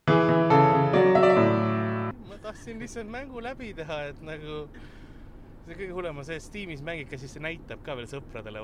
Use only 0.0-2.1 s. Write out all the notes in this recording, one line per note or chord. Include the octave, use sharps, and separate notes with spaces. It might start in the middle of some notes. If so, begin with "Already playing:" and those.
E3 G#4
E3
C#3 A4
C#3
F#3 D5
F#3 E5
D5
E5
A2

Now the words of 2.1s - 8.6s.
ma tahtsin lihtsalt mängu läbi teha, et nagu see kõige hullem on see, et Steamis mängid ka, siis see näitab ka veel sõpradele,